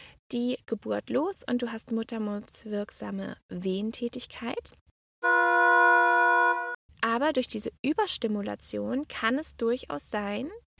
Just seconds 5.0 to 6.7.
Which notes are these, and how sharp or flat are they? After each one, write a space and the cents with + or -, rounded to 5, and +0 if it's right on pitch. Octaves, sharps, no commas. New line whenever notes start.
F4 +0 B4 -25